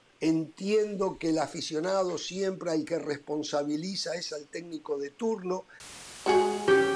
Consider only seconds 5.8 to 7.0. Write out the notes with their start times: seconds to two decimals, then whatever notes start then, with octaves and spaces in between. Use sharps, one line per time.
6.26 G#3 F#4 G#4
6.68 C#4 G4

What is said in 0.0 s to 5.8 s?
entiendo que el aficionado siempre al que responsabiliza es al técnico de turno,